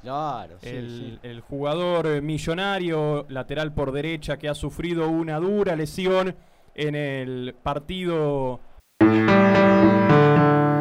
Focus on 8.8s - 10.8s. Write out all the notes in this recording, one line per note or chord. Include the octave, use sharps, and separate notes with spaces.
A2
G3
G3
A2
D3
D3